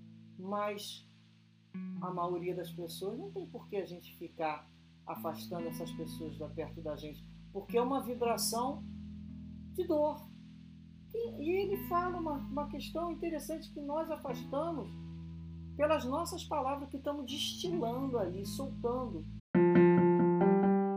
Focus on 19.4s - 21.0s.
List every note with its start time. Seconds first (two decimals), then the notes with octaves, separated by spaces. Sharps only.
19.55 F3
19.75 F3
19.97 F3
20.19 F3
20.41 G3
20.63 G3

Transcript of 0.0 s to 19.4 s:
mas a maioria das pessoas não tem por que a gente ficar afastando essas pessoas da perto da gente, porque é uma vibração de dor. E, e ele fala uma, uma questão interessante que nós afastamos pelas nossas palavras que estamos destilando ali, soltando.